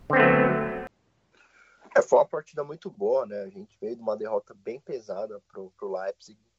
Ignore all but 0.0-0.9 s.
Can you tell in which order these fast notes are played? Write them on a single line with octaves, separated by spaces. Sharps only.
D3 C4 B3 A3 F#3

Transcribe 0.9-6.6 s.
É, foi uma partida muito boa, né? A gente veio de uma derrota bem pesada pro, pro Leipzig.